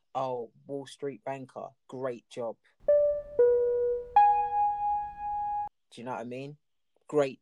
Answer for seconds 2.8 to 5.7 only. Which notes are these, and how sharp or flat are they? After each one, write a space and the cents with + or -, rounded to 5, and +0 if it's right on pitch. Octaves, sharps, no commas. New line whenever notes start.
D5 -5
B4 -35
G#5 -10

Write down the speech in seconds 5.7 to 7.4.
do you know what I mean great